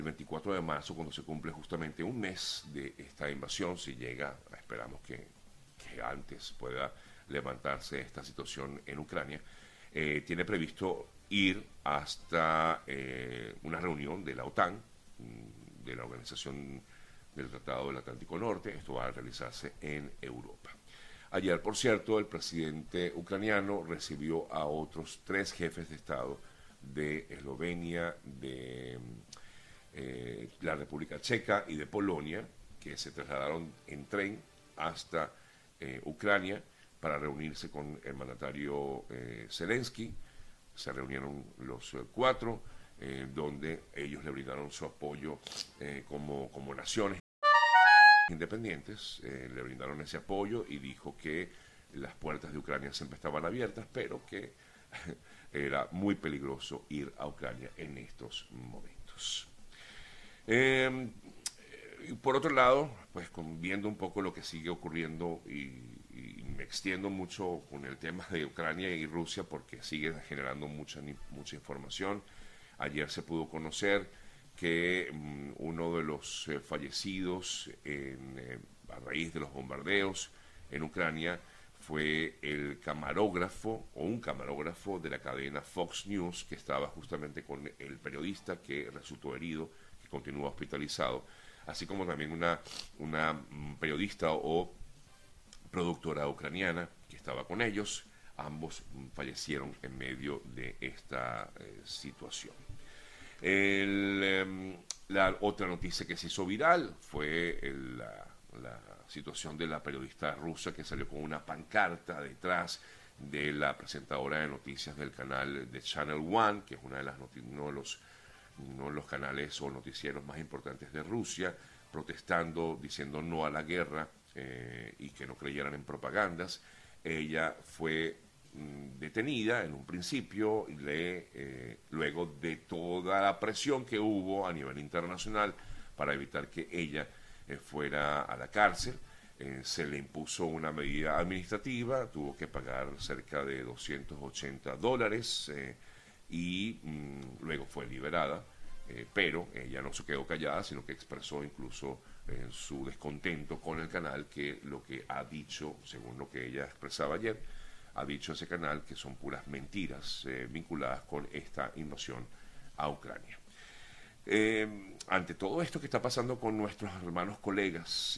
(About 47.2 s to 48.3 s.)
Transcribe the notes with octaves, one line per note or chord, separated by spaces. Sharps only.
D5
A#5
A#5
F#5
G#5